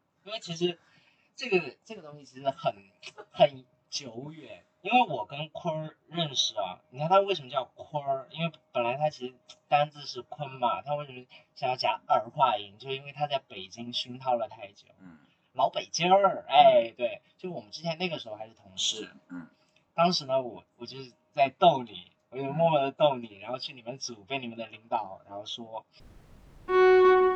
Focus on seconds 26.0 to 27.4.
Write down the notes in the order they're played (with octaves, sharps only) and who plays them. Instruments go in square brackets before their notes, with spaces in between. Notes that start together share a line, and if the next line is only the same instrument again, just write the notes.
[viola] F#4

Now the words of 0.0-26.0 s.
因为其实这个这个东西其实很很久远，因为我跟坤儿认识啊，你看他为什么叫坤儿？因为本来他其实单字是坤嘛，他为什么想要加儿化音？就因为他在北京熏陶了太久，嗯老北京儿，哎，对，就我们之前那个时候还是同事，嗯，当时呢，我我就是在逗你，我就默默的逗你，然后去你们组被你们的领导，然后说